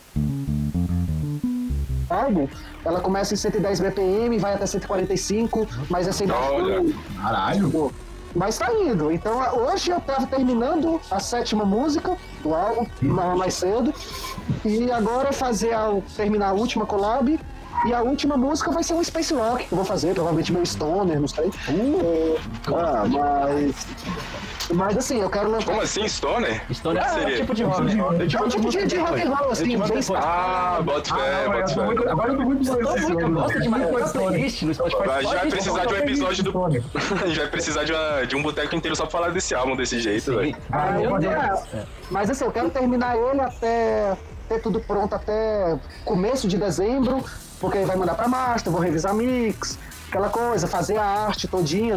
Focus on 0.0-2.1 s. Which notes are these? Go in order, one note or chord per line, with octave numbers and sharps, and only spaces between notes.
D2
C#3
D2
F2
F2
D#2
D3
B3
C#2
C2